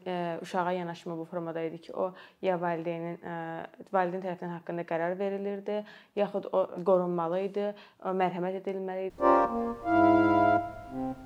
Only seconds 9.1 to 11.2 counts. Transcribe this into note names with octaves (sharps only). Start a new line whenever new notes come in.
C#4 F4 G4 A#4 C5 D5
A#3
G#2 E4 F5
C3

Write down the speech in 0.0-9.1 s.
ə, uşağa yanaşma bu formada idi ki, o ya valideynin ə, valideyn tərəfindən haqqında qərar verilirdi, yaxud o qorunmalı idi, o mərhəmət edilməli